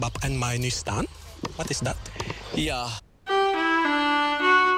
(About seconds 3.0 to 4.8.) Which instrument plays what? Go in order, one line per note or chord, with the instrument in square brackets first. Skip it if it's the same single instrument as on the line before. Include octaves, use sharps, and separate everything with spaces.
[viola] G4
E4
D4
F#4